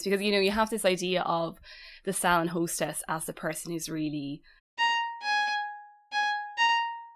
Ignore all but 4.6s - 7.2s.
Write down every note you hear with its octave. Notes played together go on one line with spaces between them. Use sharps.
A#5
G#5
G#5
A#5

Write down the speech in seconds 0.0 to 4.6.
because, you know, you have this idea of the salon hostess as the person who's really